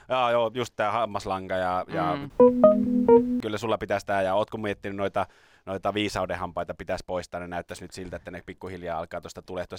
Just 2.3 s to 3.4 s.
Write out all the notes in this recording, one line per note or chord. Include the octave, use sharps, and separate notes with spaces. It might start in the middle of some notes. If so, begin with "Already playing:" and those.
B3 B4
G#3 D#5
B3
B3 A#4